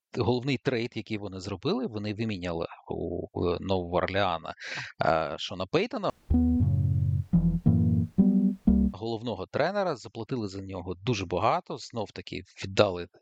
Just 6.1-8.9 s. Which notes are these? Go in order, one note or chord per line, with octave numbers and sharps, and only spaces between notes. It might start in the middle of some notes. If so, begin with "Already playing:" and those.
D#2 B3
F#2 A2 C#3
E1 E3 F3
F#2 A2 E3 A#3
F#3 G3 B3
C2 G3 A#3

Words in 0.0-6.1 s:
головний trade, який вони зробили, вони виміняли у Нового Орлеана Шона Пейтона,